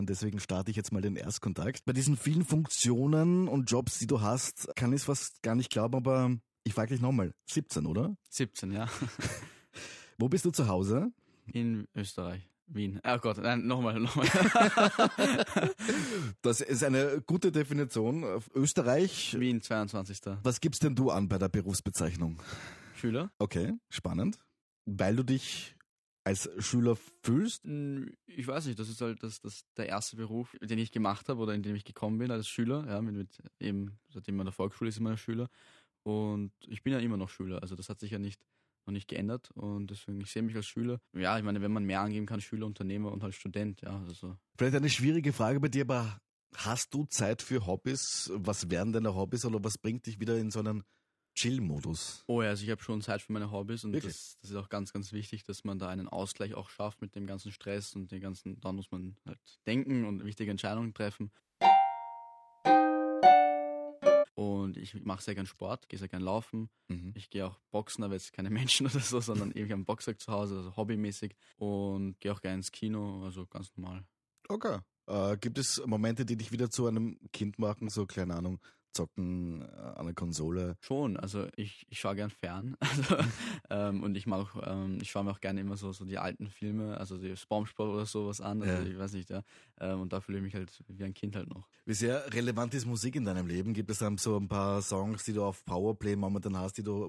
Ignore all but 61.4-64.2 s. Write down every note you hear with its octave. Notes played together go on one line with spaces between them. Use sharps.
F5 G5 A#5
D#4 C5 G5
D4 F#5
C#4 D5